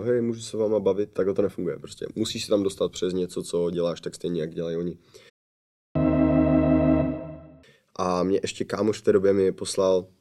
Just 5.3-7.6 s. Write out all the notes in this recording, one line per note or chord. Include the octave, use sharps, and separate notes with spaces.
D#2 D#3 C4 E5